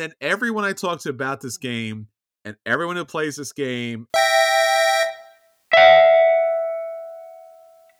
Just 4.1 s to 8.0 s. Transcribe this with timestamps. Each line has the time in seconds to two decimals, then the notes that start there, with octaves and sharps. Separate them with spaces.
4.14 E5 G5 A#6
5.73 E5 F#5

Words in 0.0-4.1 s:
then everyone I talk to about this game and everyone who plays this game,